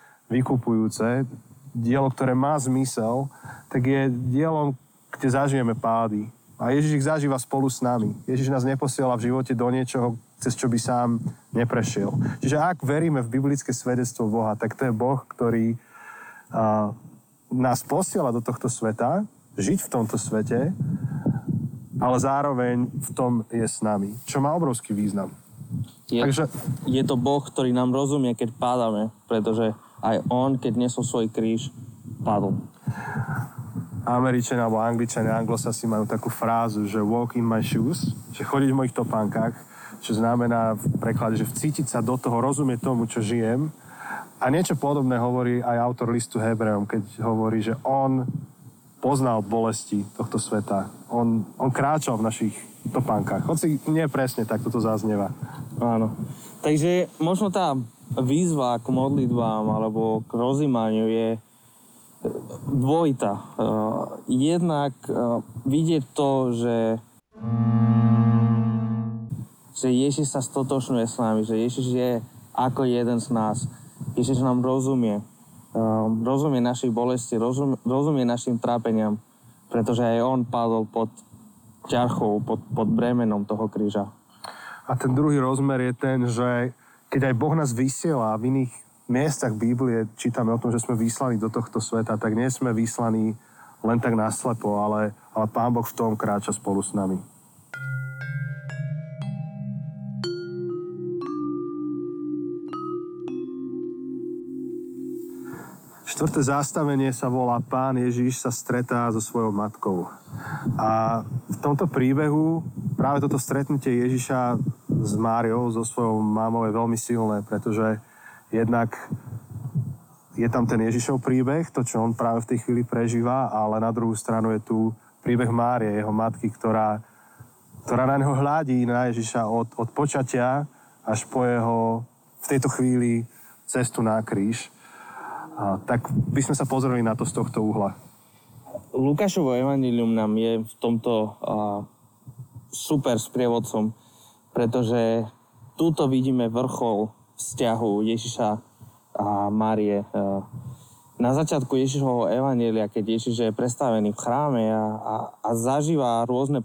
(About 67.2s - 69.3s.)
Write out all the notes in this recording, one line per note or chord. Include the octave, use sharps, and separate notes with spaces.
A#2 A3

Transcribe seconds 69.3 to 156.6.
že Ježiš sa stotočňuje s nami, že Ježiš je ako jeden z nás. Ježiš nám rozumie. Um, rozumie našich bolesti, rozumie, rozumie našim trápeniam, pretože aj on padol pod ťarchou, pod, pod bremenom toho kríža. A ten druhý rozmer je ten, že keď aj Boh nás vysiela v iných miestach Biblie čítame o tom, že sme vyslaní do tohto sveta, tak nie sme vyslaní len tak naslepo, ale, ale Pán Boh v tom kráča spolu s nami. Štvrté zastavenie sa volá Pán Ježiš sa stretá so svojou matkou. A v tomto príbehu práve toto stretnutie Ježiša s Máriou, so svojou mámou je veľmi silné, pretože jednak je tam ten Ježišov príbeh, to, čo on práve v tej chvíli prežíva, ale na druhú stranu je tu príbeh Márie, jeho matky, ktorá, ktorá na neho hľadí, na Ježiša od, od počatia až po jeho v tejto chvíli cestu na kríž. A, tak by sme sa pozreli na to z tohto uhla. Lukášovo evanilium nám je v tomto a, super sprievodcom, pretože túto vidíme vrchol vzťahu Ježiša a Márie. Na začiatku Ježišovho evanielia, keď Ježiš je predstavený v chráme a, a, a zažíva rôzne